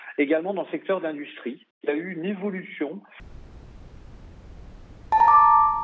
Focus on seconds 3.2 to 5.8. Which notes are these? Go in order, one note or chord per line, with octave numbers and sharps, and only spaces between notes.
A5
A#5
D6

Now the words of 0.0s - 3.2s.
également dans le secteur d'industrie. Il y a eu une évolution